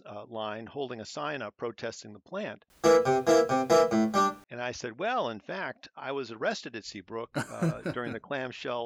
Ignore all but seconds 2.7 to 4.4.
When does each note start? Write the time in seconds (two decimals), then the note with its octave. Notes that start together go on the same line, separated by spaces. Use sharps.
2.84 E3 A#3 E4
3.06 C3
3.27 E3 A#3 E4
3.49 C3
3.70 E3 A#3 E4
3.91 A2
4.14 G3 D4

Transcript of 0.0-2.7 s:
uh, line holding a sign up protesting the plant.